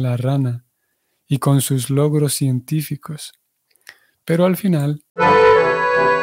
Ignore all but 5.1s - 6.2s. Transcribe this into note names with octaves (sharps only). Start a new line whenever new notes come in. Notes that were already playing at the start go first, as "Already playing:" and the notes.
G2 D3 F3 A4 B4
D2 C3 E3 B4 C#5
D2 C3 E3